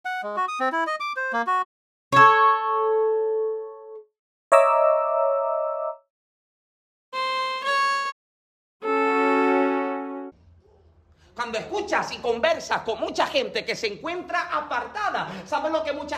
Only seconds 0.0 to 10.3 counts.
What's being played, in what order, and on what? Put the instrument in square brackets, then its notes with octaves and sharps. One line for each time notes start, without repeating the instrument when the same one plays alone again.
[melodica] F#5
G#3
F#4
D#6
C4
E4
D#5
D6
C5
A#3
F#4
[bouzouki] A4 C#5
[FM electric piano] C#5 D#5 E5 A#5 D6 E6
[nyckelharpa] C5
C#5
[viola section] C#4 F#4 [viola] A4